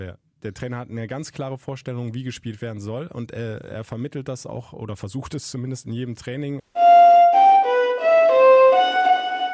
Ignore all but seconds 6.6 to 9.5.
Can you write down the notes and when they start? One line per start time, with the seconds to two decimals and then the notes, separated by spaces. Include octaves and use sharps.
6.78 F5
7.34 G5
7.66 B4
8.00 E5
8.32 C5
8.76 F#5
9.09 F#5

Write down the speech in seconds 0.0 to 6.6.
wäre. Der Trainer hat eine ganz klare Vorstellung, wie gespielt werden soll und er, er vermittelt das auch oder versucht es zumindest in jedem Training.